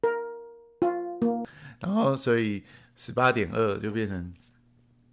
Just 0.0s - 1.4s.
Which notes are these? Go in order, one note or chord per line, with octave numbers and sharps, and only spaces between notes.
A#4
F4
A#3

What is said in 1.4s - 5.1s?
然后所以十八点二就变成，